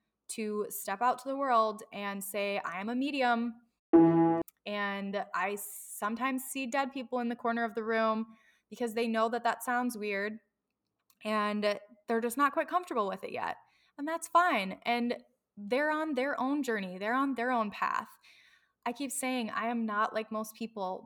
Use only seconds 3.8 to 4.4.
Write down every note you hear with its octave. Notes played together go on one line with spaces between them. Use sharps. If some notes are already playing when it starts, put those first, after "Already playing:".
E3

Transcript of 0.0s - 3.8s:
to step out to the world and say, I am a medium.